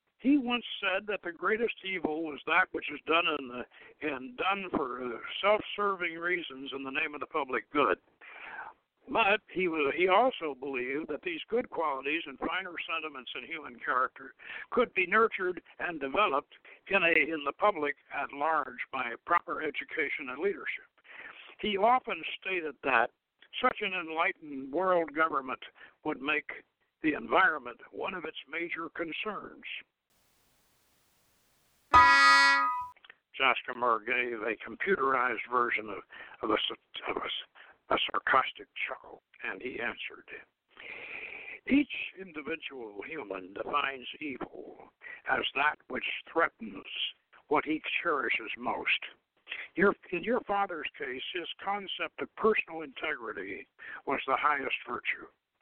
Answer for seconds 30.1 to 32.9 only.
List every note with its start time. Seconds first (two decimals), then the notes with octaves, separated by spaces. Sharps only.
31.94 C#4 B5 D#6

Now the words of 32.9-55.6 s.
Jaskamoor gave a computerized version of, of, a, of a, a sarcastic chuckle, and he answered. Each individual human defines evil as that which threatens what he cherishes most. Your, in your father's case, his concept of personal integrity was the highest virtue.